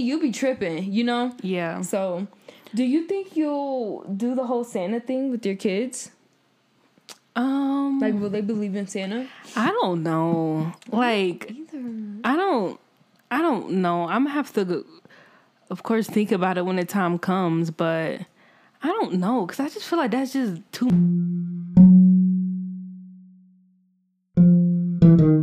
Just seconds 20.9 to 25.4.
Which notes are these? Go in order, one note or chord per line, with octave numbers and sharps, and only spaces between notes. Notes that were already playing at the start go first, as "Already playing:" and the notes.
Already playing: F3
F#3
F3
E3
D#3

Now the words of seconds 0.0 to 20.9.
you be tripping, you know? Yeah. So, do you think you'll do the whole Santa thing with your kids? Um, Like, will they believe in Santa? I don't know. Like, Either. I don't. I don't know. I'm gonna have to, of course, think about it when the time comes. But I don't know because I just feel like that's just too